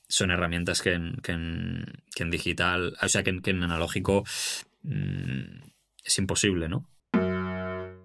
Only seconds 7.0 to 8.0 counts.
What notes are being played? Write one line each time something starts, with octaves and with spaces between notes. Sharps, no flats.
F#2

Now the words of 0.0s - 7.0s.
son herramientas que en, que en- digital, o sea, que en, que en analógico mm, es imposible, ¿no?